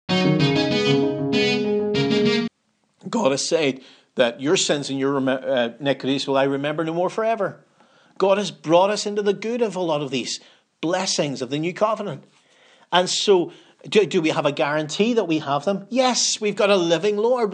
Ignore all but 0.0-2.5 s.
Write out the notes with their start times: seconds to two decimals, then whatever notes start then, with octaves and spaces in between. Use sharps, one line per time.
0.09 F#3 D#4
0.24 D#3
0.40 C#3 D#4
0.55 C#4 D#4
0.71 G#3 B3
0.86 C#3
1.02 D#4
1.18 C#3
1.33 G#3 B3
1.48 G#3
1.64 G#3
1.79 G#3
1.95 C#3 A#3
2.11 G#3 A#3
2.26 A#3